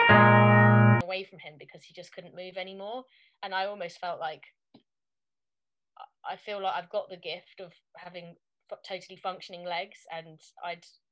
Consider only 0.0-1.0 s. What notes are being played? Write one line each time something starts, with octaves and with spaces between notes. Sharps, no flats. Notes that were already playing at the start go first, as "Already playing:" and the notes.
Already playing: A#4
A#2 G#3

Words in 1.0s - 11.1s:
away from him because he just couldn't move anymore. And I almost felt like I feel like I've got the gift of having totally functioning legs, and I'd